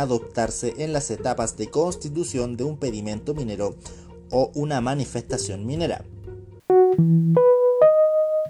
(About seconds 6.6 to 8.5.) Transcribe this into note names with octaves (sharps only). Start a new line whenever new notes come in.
F#4
E3
B4
D#5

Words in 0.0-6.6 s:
adoptarse en las etapas de constitución de un pedimento minero o una manifestación minera.